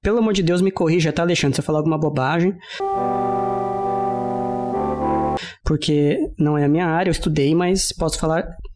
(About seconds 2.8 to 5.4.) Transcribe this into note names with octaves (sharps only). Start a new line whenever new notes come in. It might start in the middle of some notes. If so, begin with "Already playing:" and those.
Already playing: G4
B2 G3 B3
B2 G3 B3
D2 D3 A3 C4 G4
E4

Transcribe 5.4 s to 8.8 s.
porque não é a minha área, eu estudei, mas posso falar